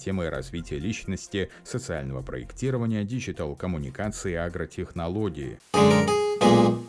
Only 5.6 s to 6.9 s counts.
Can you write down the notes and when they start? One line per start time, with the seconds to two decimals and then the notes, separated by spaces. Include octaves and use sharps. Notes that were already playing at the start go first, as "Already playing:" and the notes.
5.74 F#2 D3 G#3 G#4
5.91 A#4
6.08 G#4
6.41 B1 A#2 G#3 G#4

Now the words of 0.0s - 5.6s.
темы развития личности, социального проектирования, диджитал-коммуникации и агротехнологии.